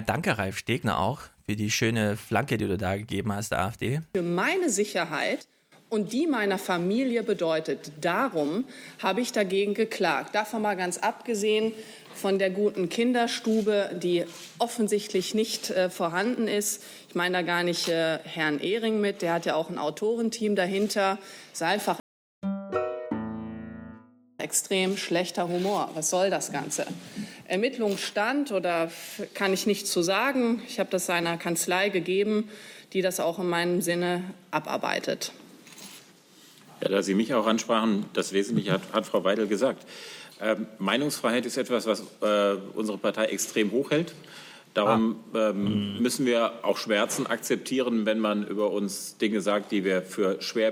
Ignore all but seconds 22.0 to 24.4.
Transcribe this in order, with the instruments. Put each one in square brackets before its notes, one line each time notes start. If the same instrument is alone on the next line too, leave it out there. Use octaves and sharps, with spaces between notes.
[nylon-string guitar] G3
[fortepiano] F#4 E6 [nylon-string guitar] A#4 B4 D#5
[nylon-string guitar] E2 [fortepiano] A2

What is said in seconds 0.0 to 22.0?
Danke, Ralf Stegner auch, für die schöne Flanke, die du da gegeben hast, der AfD. für meine Sicherheit und die meiner Familie bedeutet. Darum habe ich dagegen geklagt. Davon mal ganz abgesehen von der guten Kinderstube, die offensichtlich nicht äh, vorhanden ist. Ich meine da gar nicht äh, Herrn Ehring mit, der hat ja auch ein Autorenteam dahinter. Ist einfach